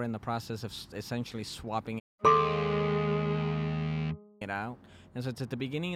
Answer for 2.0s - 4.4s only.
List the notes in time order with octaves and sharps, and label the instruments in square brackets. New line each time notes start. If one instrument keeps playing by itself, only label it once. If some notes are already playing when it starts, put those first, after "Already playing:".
[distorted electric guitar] D#2 [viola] G#3 [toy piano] A4 C6 D6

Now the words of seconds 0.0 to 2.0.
in the process of essentially swapping